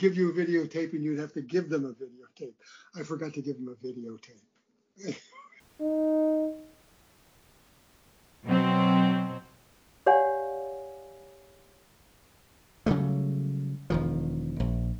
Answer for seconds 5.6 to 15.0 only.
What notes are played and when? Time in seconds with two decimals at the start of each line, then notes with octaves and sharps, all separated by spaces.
5.81 D#4
8.44 B2 F#3 C4
10.06 G4 C#5 D5 F5 F#5 G#5
12.86 C#3 F#3 G3 A3
13.90 E1 D#3 F3
14.60 A#1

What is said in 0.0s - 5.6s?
give you a videotape, and you'd have to give them a videotape. I forgot to give them a videotape.